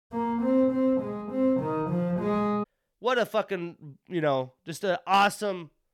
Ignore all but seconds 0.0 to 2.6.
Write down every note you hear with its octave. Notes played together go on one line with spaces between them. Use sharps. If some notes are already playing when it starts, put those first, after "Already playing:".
A#3
C4
C4
G#3
C4
D#3
F3
G#3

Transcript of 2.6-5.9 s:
What a fucking, you know, just an awesome